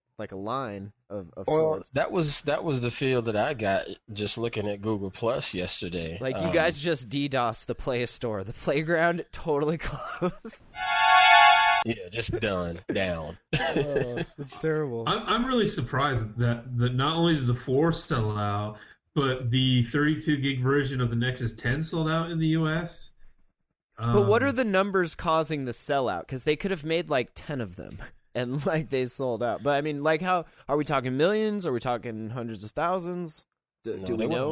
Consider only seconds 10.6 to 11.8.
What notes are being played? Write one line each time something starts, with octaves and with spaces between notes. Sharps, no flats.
F5 F#5 G#5 A5 C#6